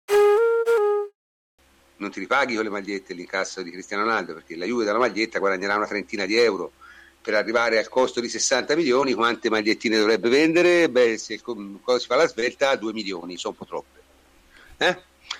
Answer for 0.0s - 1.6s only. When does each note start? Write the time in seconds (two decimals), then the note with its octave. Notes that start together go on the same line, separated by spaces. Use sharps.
0.10 G#4
0.38 A#4
0.66 A#4
0.77 G#4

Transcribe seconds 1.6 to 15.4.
non ti ripaghi con le magliette l'incasso di Cristiano Ronaldo, perché la Juve dalla maglietta guadagnerà una trentina di euro per arrivare al costo di 60 milioni, quante magliettine dovrebbe vendere? Beh, se cosa si fa la svelta, 2 milioni, sono un po' troppe. Eh?